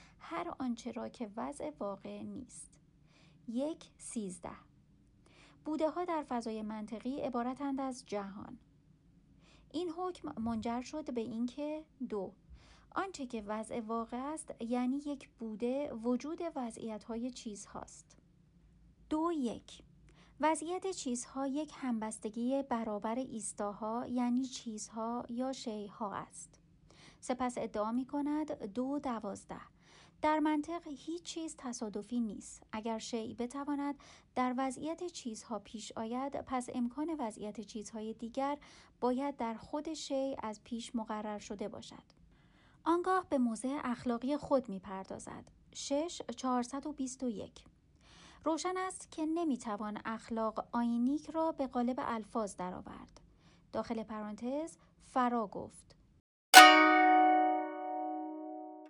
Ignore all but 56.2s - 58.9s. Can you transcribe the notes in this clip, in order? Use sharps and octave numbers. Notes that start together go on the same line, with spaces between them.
D#4 F4 F#4 D5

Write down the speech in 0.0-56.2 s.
هر آنچه را که وضع واقع نیست. یک سیزده. بوده ها در فضای منطقی عبارتند از جهان. این حکم منجر شد به اینکه دو. آنچه که وضع واقع است یعنی یک بوده وجود وضعیت های چیز هاست دو یک. وضعیت چیزها یک همبستگی برابر ایستاها یعنی چیزها یا شیها است. سپس ادعا می کند دو دوازده. در منطق هیچ چیز تصادفی نیست اگر شیء بتواند در وضعیت چیزها پیش آید پس امکان وضعیت چیزهای دیگر باید در خود شیء از پیش مقرر شده باشد آنگاه به موضع اخلاقی خود می پردازد 6 421 روشن است که نمی‌توان اخلاق آینیک را به قالب الفاظ درآورد. داخل پرانتز فرا گفت